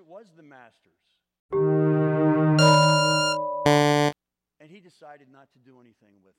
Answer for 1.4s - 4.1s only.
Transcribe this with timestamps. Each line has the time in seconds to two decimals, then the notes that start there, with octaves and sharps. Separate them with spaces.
1.53 D#3 G4
2.59 C#5 D5 B5 F6
3.66 D3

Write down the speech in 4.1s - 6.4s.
And he decided not to do anything with